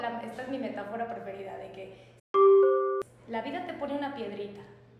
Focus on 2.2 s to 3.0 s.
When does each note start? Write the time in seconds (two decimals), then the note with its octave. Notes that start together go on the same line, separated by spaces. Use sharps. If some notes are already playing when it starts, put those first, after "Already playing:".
2.34 G4 D6
2.63 C5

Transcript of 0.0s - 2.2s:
esta es mi metáfora preferida de que